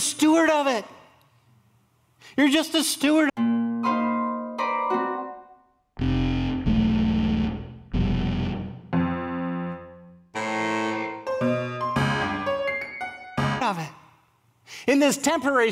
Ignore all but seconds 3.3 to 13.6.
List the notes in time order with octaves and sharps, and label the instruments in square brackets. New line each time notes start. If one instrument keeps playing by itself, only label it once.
[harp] A#2
D#4 C5 F5 B5 C6 D#6
B4 C5 D5 A#5 B5
C4 F#4
[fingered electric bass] F1 C3
E1 B1 A3
F1 F2 B2 G3
[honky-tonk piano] F2
[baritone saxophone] A2 [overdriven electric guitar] A#4 C5
[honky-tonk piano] C5
B2
C6
C#2
G2
C#5
C7
C#7
F#5
C#2